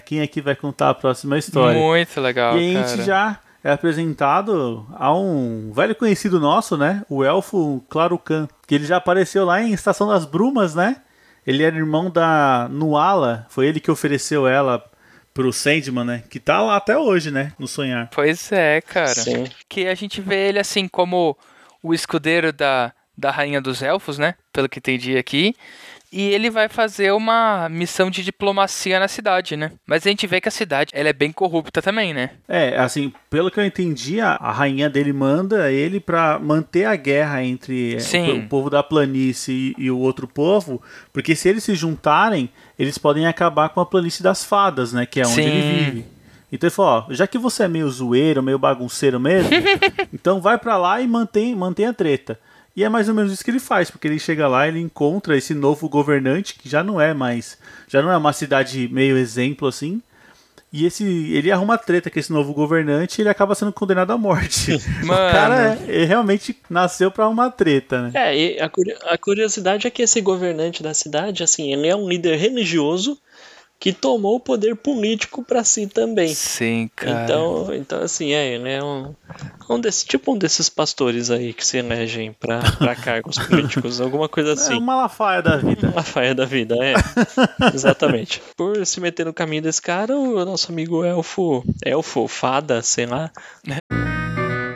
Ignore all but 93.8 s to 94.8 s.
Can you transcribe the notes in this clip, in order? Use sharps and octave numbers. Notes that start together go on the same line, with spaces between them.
A#1 A#2 E3 B3
D#4
B2 D5 C7
B3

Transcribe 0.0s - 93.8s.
Quem é que vai contar a próxima história? Muito legal, e a cara. gente já é apresentado a um velho conhecido nosso, né? O elfo Clarucan, que ele já apareceu lá em Estação das Brumas, né? Ele era irmão da Nuala, foi ele que ofereceu ela pro Sandman, né? Que tá lá até hoje, né? No sonhar. Pois é, cara. Sim. Que a gente vê ele assim como o escudeiro da, da Rainha dos Elfos, né? Pelo que entendi aqui. E ele vai fazer uma missão de diplomacia na cidade, né? Mas a gente vê que a cidade ela é bem corrupta também, né? É, assim, pelo que eu entendi, a, a rainha dele manda ele pra manter a guerra entre é, Sim. o povo da planície e, e o outro povo, porque se eles se juntarem, eles podem acabar com a planície das fadas, né, que é onde Sim. ele vive. Então ele falou, ó, já que você é meio zoeiro, meio bagunceiro mesmo, então vai pra lá e mantém, mantém a treta. E é mais ou menos isso que ele faz, porque ele chega lá, ele encontra esse novo governante, que já não é mais, já não é uma cidade meio exemplo assim. E esse, ele arruma treta com esse novo governante e ele acaba sendo condenado à morte. O Mano. cara é- ele realmente nasceu pra uma treta, né? É, e a, a curiosidade é que esse governante da cidade, assim, ele é um líder religioso que tomou o poder político pra si também. Sim, cara. Então, então assim, é, ele é um, um desse, tipo um desses pastores aí que se elegem pra, pra cargos políticos, alguma coisa É assim. uma Malafaia da vida. Uma faia da vida, é. Exatamente. Por se meter no caminho desse cara, o nosso amigo elfo, elfo, fada, sei lá,